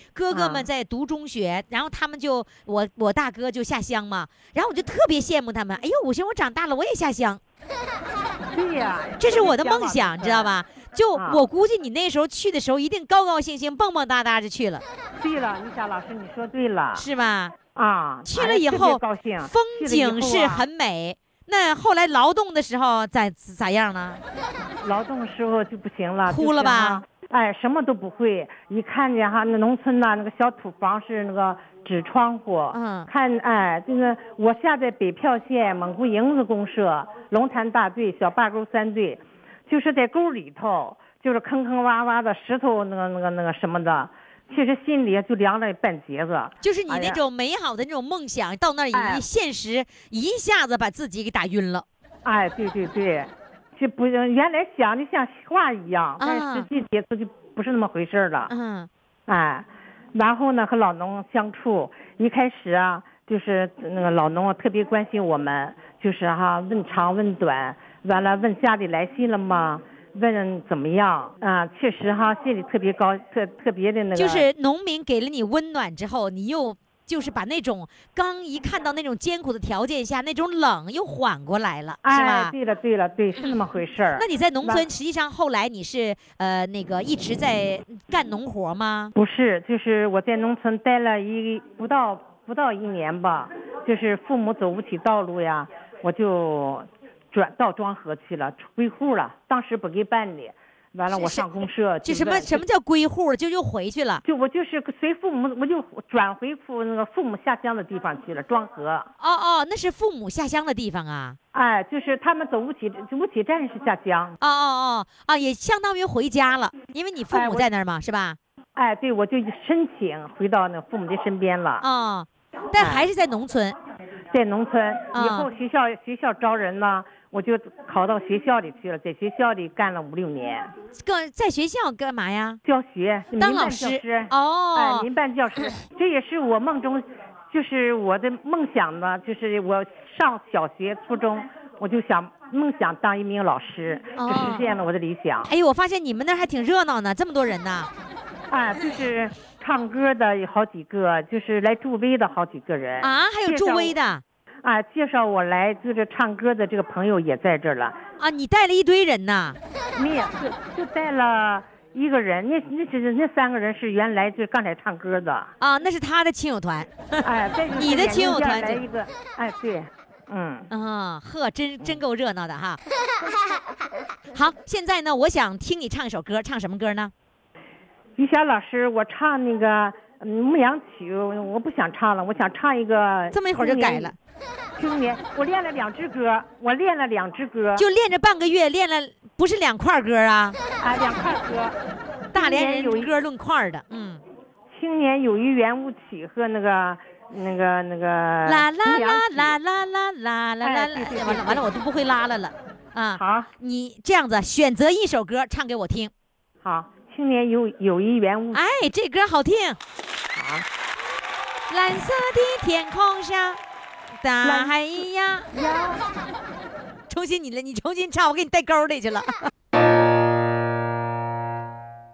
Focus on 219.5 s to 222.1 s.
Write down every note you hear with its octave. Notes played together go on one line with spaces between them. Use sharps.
A#2 C#5 D#5 A5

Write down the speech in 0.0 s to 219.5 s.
哥哥们在读中学，然后他们就我我大哥就下乡嘛，然后我就特别羡慕他们。哎呦，我寻我长大了我也下乡。对呀， 这是我的梦想，知道吧？就我估计你那时候去的时候，一定高高兴兴、蹦蹦哒哒就去了。对了，你想老师，你说对了，是吧？啊，去了以后，高兴，风景是很美。那后来劳动的时候咋咋样呢？劳动的时候就不行了，哭了吧？哎，什么都不会。一看见哈，那农村呐，那个小土房是那个纸窗户。嗯。看，哎，就是我下在北票县蒙古营子公社龙潭大队小坝沟三队，就是在沟里头，就是坑坑洼洼的石头，那个那个那个什么的，其实心里就凉了半截子。就是你那种美好的那种梦想，到那儿一现实一下子把自己给打晕了。哎，对对对。就不原来想的像话一样，但实际接触就不是那么回事了。嗯，哎，然后呢，和老农相处，一开始啊，就是那个老农特别关心我们，就是哈问长问短，完了问家里来信了吗？问怎么样？啊，确实哈，心里特别高，特特别的那个。就是农民给了你温暖之后，你又。就是把那种刚一看到那种艰苦的条件下那种冷又缓过来了，是吧？对了对了对，是那么回事儿。那你在农村，实际上后来你是呃那个一直在干农活吗？不是，就是我在农村待了一不到不到一年吧，就是父母走不起道路呀，我就转到庄河去了，归户了。当时不给办理，完了我上公社。就什么什么叫归户？就又回去了。就我就是随父母，我就转回父那个父母下乡的地方去了，庄河。哦哦，那是父母下乡的地方啊。哎，就是他们走五起，五起站是下乡。哦哦哦，啊，也相当于回家了，因为你父母在那儿嘛，是吧？哎，对，我就申请回到那父母的身边了。啊，但还是在农村，在农村。以后学校学校招人呢，我就考到学校里去了，在学校里干了五六年。干在学校干嘛呀？教学，当老师。哦，哎，民办教师， 这也是我梦中，就是我的梦想呢。就是我上小学、初中，我就想梦想当一名老师，就实现了我的理想。哎呦，我发现你们那还挺热闹呢，这么多人呢。啊，就是唱歌的有好几个，就是来助威的好几个人啊，还有助威的，啊，介绍我来就是唱歌的这个朋友也在这儿了啊，你带了一堆人呐？没有，就就带了一个人，那那是那三个人是原来就刚才唱歌的啊，那是他的亲友团，哎， 你的亲友团来一个，哎，对，嗯啊，呵，真真够热闹的哈。好，现在呢，我想听你唱一首歌，唱什么歌呢？于霞老师，我唱那个牧羊曲，我不想唱了，我想唱一个。这么一会儿就改了。青年，我练了两支歌，我练了两支歌。就练着半个月，练了不是两块歌啊？啊，两块歌。大连人有一歌论块的，嗯。青年有一圆舞曲和那个那个那个。啦啦啦啦啦啦啦啦啦！完了完了，我都不会拉了了。啊。好。你这样子选择一首歌唱给我听。好。青年有有一圆舞，哎，这歌好听。好，蓝色的天空上，大海一样。重新你了，你重新唱，我给你带沟里去了。